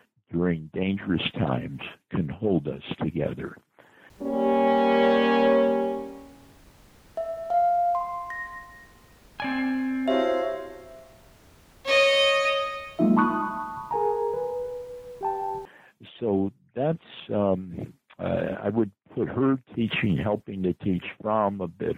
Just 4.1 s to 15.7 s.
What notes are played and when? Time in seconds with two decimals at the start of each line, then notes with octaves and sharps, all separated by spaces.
4.21 G3 A#3 C#4
7.17 E5
7.50 F5
7.95 C6
8.30 A#6
9.40 C4 D5 G#5
10.08 E4 F#4 G4 C5 C#5 E5 F5
11.85 C#5 D#5
12.99 F#3 G#3 A#3 D#4 F4 E5
13.17 A5 B5 C#6 D#6 F#6
13.91 G#4 A#4 G#5 A#5
14.34 B4
15.21 G4 G5 A5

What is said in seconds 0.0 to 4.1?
during dangerous times can hold us together.